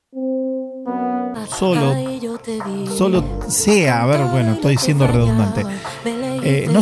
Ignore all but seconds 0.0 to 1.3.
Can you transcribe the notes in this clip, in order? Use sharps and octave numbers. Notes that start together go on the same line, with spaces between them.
C4
F#2 B3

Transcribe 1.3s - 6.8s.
solo, solo sea, a ver, bueno, estoy siendo redundante, no